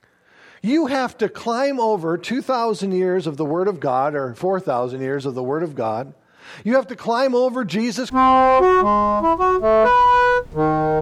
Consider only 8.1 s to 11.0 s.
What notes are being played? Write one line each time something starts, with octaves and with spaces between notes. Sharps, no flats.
C4
F#4
G#3
E4
F#4
A3
B4
D#3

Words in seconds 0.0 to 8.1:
You have to climb over 2,000 years of the Word of God, or 4,000 years of the Word of God. You have to climb over Jesus